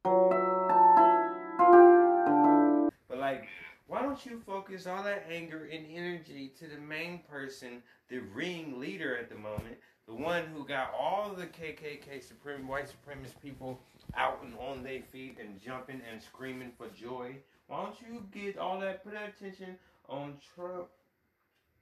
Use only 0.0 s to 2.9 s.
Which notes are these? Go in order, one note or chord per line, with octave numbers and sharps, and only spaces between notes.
F#3
E5
A5
E4
F4
G4
D3
E4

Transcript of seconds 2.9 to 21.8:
But like, why don't you focus all that anger and energy to the main person, the ring leader at the moment, the one who got all the KKK supreme white supremacist people out and on their feet and jumping and screaming for joy? Why don't you get all that put that attention on Trump?